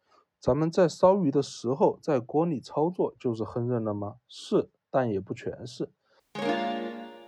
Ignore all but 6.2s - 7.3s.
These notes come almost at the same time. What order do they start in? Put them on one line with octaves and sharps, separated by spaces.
G#3 C#5 A#3 D4 F4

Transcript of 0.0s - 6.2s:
咱们在烧鱼的时候，在锅里操作就是烹饪了吗？是，但也不全是。